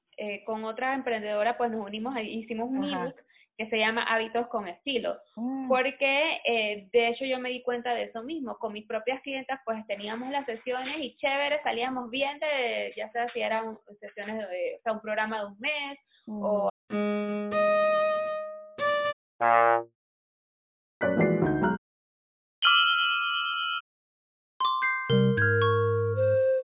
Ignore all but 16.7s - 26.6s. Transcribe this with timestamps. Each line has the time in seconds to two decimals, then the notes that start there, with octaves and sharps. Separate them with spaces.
16.91 G#3
17.53 D#5
18.79 D5
19.41 A#2
21.01 F#2 C#5 D5 F#6 B6
21.16 A#1 E3 G#3 F#4 D5 C7
21.42 D2 D#4 G6
21.61 B1 G#3 A#5 F6 F#6
22.62 D6 E6 F6 D#7 F#7 G7
24.60 C6 D6
24.82 G6 C7
25.10 C3 G3 A#4
25.37 G#2 A#4 F6 G6 G#6
25.62 C#6
26.16 C5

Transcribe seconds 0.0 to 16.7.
eh, con otra emprendedora, pues nos unimos, hicimos un ebook que se llama Hábitos con Estilo, mm. porque eh, de hecho yo me di cuenta de eso mismo, con mis propias clientas pues teníamos las sesiones y chévere, salíamos bien de, ya sea si eran sesiones de, o sea, un programa de un mes o mm.